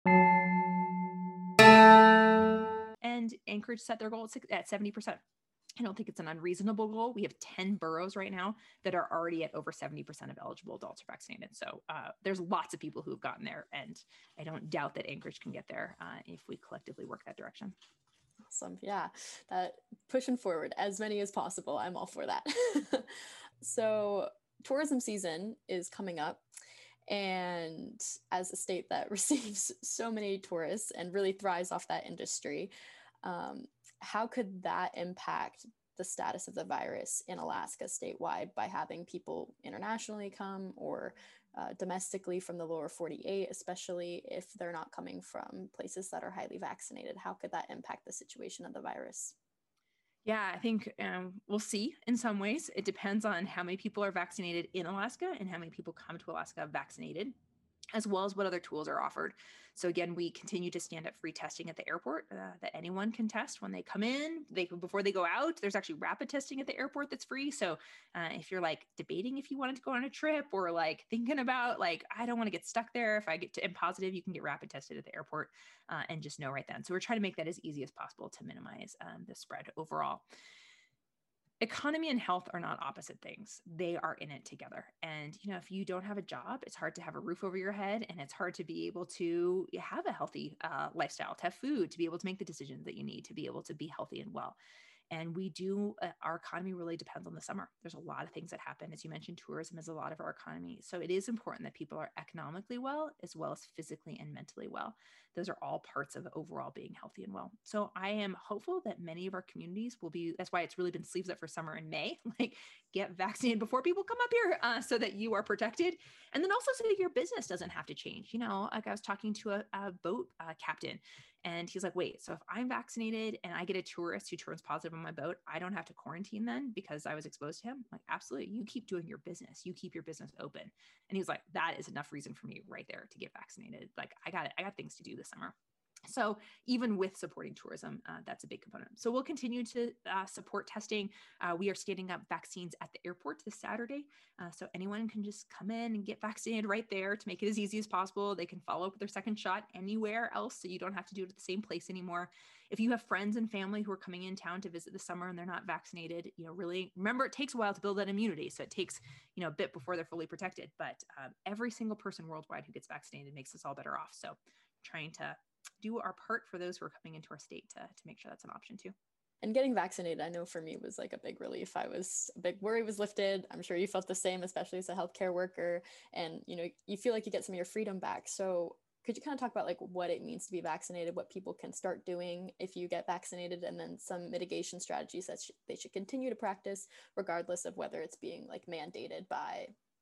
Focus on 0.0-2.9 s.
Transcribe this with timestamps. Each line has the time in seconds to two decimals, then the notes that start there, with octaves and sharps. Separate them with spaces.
0.06 F#3 A5 C7
1.59 A3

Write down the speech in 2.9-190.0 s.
And Anchorage set their goal at 70%. I don't think it's an unreasonable goal. We have 10 boroughs right now that are already at over 70% of eligible adults are vaccinated. So uh, there's lots of people who have gotten there. And I don't doubt that Anchorage can get there uh, if we collectively work that direction. Awesome. Yeah. That pushing forward as many as possible. I'm all for that. so tourism season is coming up. And as a state that receives so many tourists and really thrives off that industry, um, how could that impact the status of the virus in Alaska statewide by having people internationally come or uh, domestically from the lower 48, especially if they're not coming from places that are highly vaccinated? How could that impact the situation of the virus? Yeah, I think um, we'll see in some ways. It depends on how many people are vaccinated in Alaska and how many people come to Alaska vaccinated as well as what other tools are offered. So again, we continue to stand up free testing at the airport uh, that anyone can test when they come in. They before they go out. There's actually rapid testing at the airport that's free. So uh, if you're like debating if you wanted to go on a trip or like thinking about like I don't want to get stuck there, if I get to M positive, you can get rapid tested at the airport uh, and just know right then. So we're trying to make that as easy as possible to minimize um, the spread overall economy and health are not opposite things. They are in it together. And you know if you don't have a job it's hard to have a roof over your head and it's hard to be able to have a healthy uh, lifestyle to have food to be able to make the decisions that you need to be able to be healthy and well and we do, uh, our economy really depends on the summer. There's a lot of things that happen. As you mentioned, tourism is a lot of our economy. So it is important that people are economically well as well as physically and mentally well. Those are all parts of overall being healthy and well. So I am hopeful that many of our communities will be, that's why it's really been sleeves up for summer in May, like get vaccinated before people come up here uh, so that you are protected. And then also so that your business doesn't have to change. You know, like I was talking to a, a boat uh, captain and he's like, wait, so if I'm vaccinated and I get a tourist who turns positive on my boat, I don't have to quarantine then because I was exposed to him. I'm like, absolutely. You keep doing your business. You keep your business open. And he was like, that is enough reason for me right there to get vaccinated. Like I got. I got things to do this summer. So even with supporting tourism, uh, that's a big component. So we'll continue to uh, support testing. Uh, we are standing up vaccines at the airport this Saturday. Uh, so anyone can just come in and get vaccinated right there to make it as easy as possible. They can follow up with their second shot anywhere else. So you don't have to do it at the same place anymore. If you have friends and family who are coming in town to visit this summer and they're not vaccinated, you know, really remember it takes a while to build that immunity. So it takes, you know, a bit before they're fully protected. But um, every single person worldwide who gets vaccinated makes us all better off. So trying to do our part for those who are coming into our state to, to make sure that's an option too. And getting vaccinated, I know for me was like a big relief. I was a big worry was lifted. I'm sure you felt the same, especially as a healthcare worker. And you know, you feel like you get some of your freedom back. So could you kind of talk about like what it means to be vaccinated, what people can start doing if you get vaccinated, and then some mitigation strategies that sh- they should continue to practice, regardless of whether it's being like mandated by